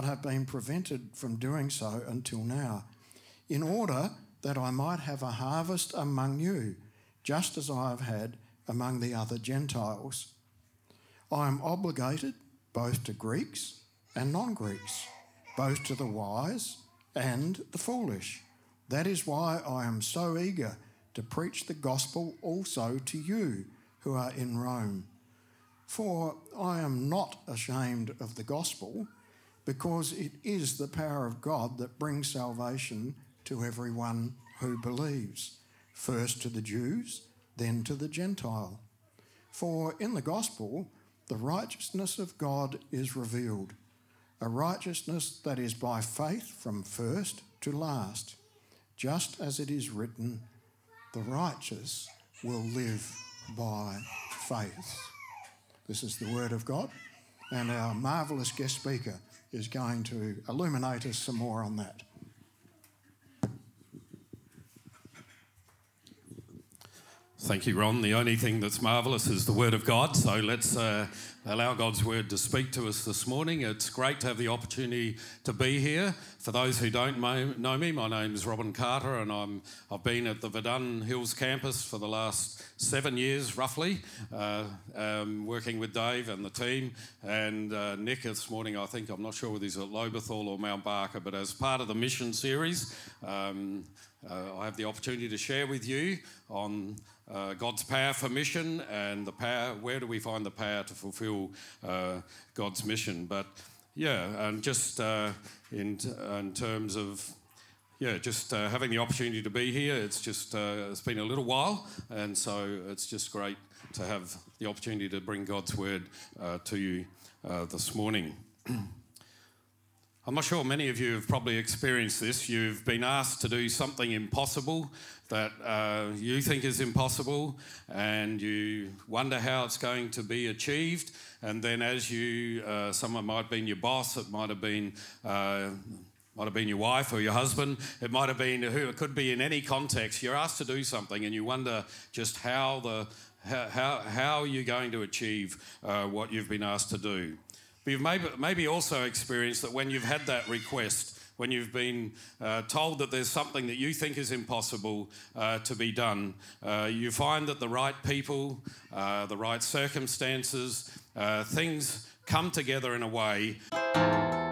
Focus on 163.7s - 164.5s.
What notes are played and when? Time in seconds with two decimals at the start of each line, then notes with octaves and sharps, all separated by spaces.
163.72 E4 G#4 C5
163.94 E2 G#2 G3 E4 F4 A5
164.13 A4
164.32 A4